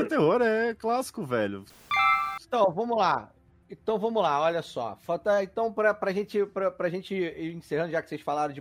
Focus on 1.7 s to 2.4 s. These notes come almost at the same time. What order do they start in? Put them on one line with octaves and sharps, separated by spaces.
D6 C7 G5 E6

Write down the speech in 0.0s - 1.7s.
ser terror, é clássico, velho.